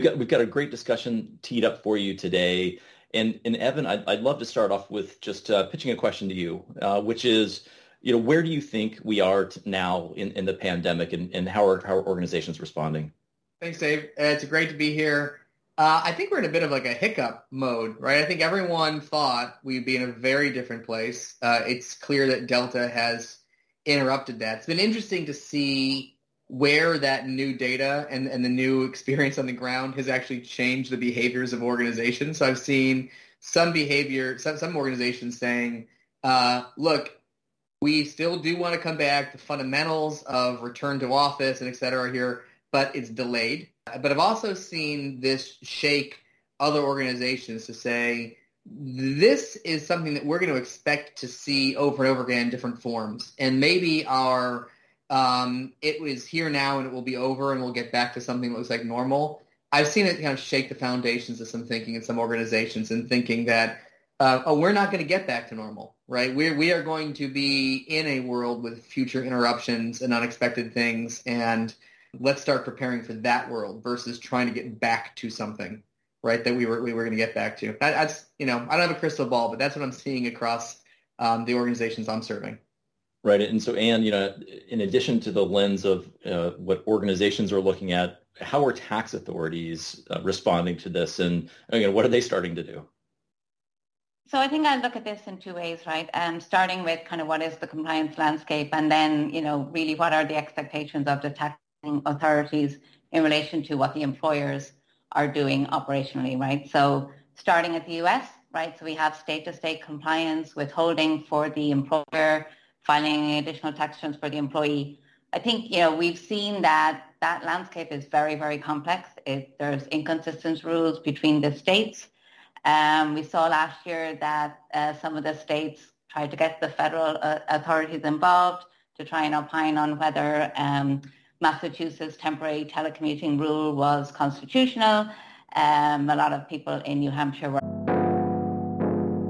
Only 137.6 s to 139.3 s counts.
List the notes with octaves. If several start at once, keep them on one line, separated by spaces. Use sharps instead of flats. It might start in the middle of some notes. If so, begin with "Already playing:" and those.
Already playing: G2 D3 F3 G#3 B3 E5
G2 D3 F3 G#3 B3 F#5
G2 D3 F3 G#3 B3